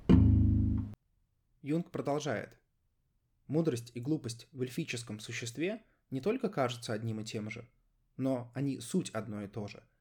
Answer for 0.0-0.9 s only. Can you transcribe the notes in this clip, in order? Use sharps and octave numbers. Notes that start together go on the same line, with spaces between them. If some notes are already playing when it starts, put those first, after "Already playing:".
G#1 D#2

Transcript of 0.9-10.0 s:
Юнг продолжает– Мудрость и глупость в эльфическом существе не только кажутся одним и тем же, но они суть одно и то же,